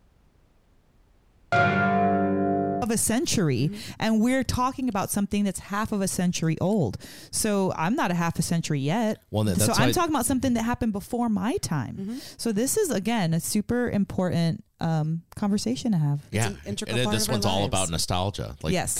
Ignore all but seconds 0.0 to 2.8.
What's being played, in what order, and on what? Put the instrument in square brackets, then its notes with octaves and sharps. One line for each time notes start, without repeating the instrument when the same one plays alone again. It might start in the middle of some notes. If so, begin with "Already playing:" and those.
[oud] G2 D3 F#3 [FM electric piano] F5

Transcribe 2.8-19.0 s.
of a century. And we're talking about something that's half of a century old. So I'm not a half a century yet. Well, then so I'm talking about something that happened before my time. Mm-hmm. So this is, again, a super important um, conversation to have. Yeah, an integral and part this one's all about nostalgia, like Yes.